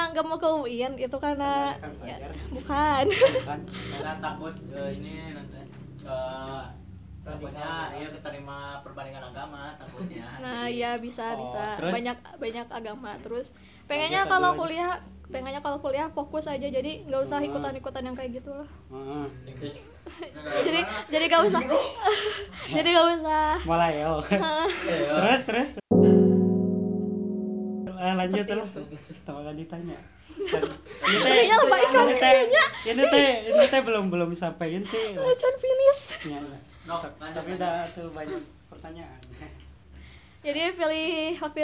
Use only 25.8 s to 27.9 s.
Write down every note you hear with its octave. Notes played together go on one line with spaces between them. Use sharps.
G#2 F#3 B3 G#4 B4